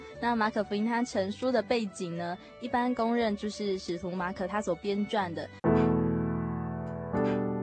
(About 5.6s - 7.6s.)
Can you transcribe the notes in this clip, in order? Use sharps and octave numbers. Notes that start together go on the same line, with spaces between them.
E2 B2 A3 E4 A4
B2 G3 D4 A4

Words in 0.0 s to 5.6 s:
那马可福音它成书的背景呢，一般公认就是使徒马可他所编撰的。